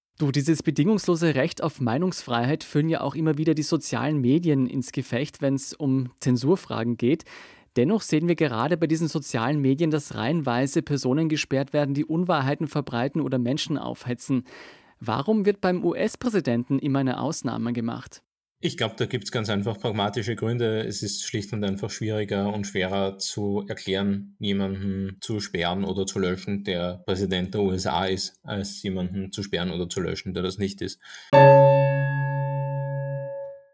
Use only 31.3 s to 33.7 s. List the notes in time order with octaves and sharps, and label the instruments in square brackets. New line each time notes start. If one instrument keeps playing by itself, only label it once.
[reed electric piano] C#3 [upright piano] C#5 A5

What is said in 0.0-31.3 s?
Du, dieses bedingungslose Recht auf Meinungsfreiheit führen ja auch immer wieder die sozialen Medien ins Gefecht, wenn es um Zensurfragen geht. Dennoch sehen wir gerade bei diesen sozialen Medien, dass reihenweise Personen gesperrt werden, die Unwahrheiten verbreiten oder Menschen aufhetzen. Warum wird beim US-Präsidenten immer eine Ausnahme gemacht? Ich glaube, da gibt es ganz einfach pragmatische Gründe. Es ist schlicht und einfach schwieriger und schwerer zu erklären, jemanden zu sperren oder zu löschen, der Präsident der USA ist, als jemanden zu sperren oder zu löschen, der das nicht ist.